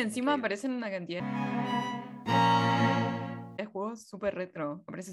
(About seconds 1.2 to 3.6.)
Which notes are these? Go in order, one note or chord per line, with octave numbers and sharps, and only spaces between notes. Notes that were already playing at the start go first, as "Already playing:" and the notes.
Already playing: C#3 G#3 B3
G#5
B5
A#2 F3 A#3 C#4 A#5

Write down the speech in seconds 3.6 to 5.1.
de juegos súper retro. Aparece